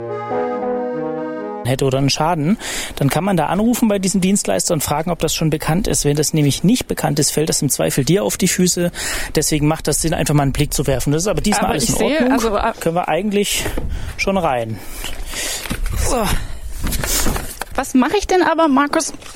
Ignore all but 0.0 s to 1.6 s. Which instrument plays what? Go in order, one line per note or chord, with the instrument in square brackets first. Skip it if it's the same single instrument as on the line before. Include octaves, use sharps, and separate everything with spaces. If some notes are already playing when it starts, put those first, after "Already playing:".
Already playing: [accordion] A#2
G#4
[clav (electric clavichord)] B3 [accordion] D#4
[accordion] G#3
[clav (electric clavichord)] B3
[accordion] D#4
D#3
D#4
G#3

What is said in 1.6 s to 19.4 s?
hätte oder einen Schaden, dann kann man da anrufen bei diesem Dienstleister und fragen, ob das schon bekannt ist. Wenn das nämlich nicht bekannt ist, fällt das im Zweifel dir auf die Füße. Deswegen macht das Sinn, einfach mal einen Blick zu werfen. Das ist aber diesmal aber alles in Ordnung. Sehe, also, äh, Können wir eigentlich schon rein. So. Was mache ich denn aber, Markus,